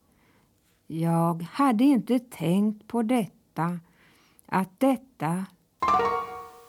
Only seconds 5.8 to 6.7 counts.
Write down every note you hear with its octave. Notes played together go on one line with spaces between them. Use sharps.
C6
D6
F#5
A#4
C#6